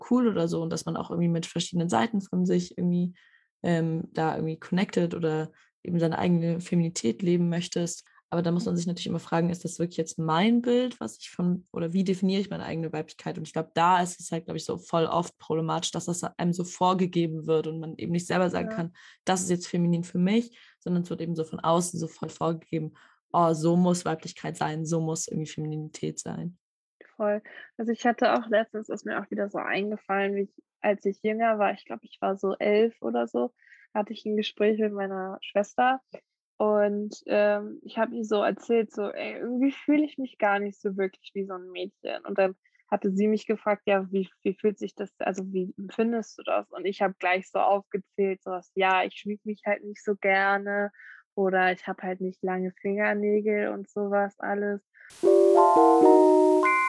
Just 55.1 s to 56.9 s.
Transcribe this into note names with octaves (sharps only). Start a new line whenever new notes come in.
F4 G4 D5
E5 F5 A5 C6
E4 A#4 F#5
D#4 F#4 D#5 A#5
C6 F#6 C7 D7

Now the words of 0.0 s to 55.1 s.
cool oder so. Und dass man auch irgendwie mit verschiedenen Seiten von sich irgendwie ähm, da irgendwie connected oder eben seine eigene Feminität leben möchtest. Aber da muss man sich natürlich immer fragen, ist das wirklich jetzt mein Bild, was ich von, oder wie definiere ich meine eigene Weiblichkeit? Und ich glaube, da ist es halt, glaube ich, so voll oft problematisch, dass das einem so vorgegeben wird und man eben nicht selber sagen ja. kann, das ist jetzt feminin für mich, sondern es wird eben so von außen so voll vorgegeben, oh, so muss Weiblichkeit sein, so muss irgendwie Femininität sein. Voll. Also ich hatte auch letztens, ist mir auch wieder so eingefallen, wie ich, als ich jünger war, ich glaube, ich war so elf oder so, hatte ich ein Gespräch mit meiner Schwester und ähm, ich habe ihr so erzählt, so, ey, irgendwie fühle ich mich gar nicht so wirklich wie so ein Mädchen. Und dann hatte sie mich gefragt, ja, wie, wie fühlt sich das, also wie empfindest du das? Und ich habe gleich so aufgezählt, so was, ja, ich schmieg mich halt nicht so gerne oder ich habe halt nicht lange Fingernägel und sowas alles.